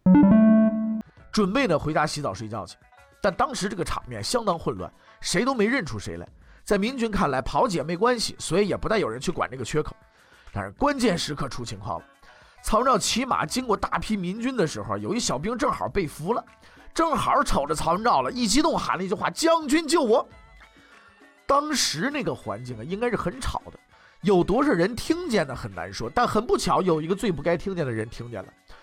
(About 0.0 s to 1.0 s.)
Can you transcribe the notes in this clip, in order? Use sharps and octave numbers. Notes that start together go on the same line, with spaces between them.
F#3
D4
G3
A3